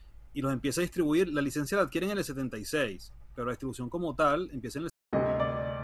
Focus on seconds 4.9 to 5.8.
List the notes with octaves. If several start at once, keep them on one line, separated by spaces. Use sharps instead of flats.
D2 C3 G3 D#5
D5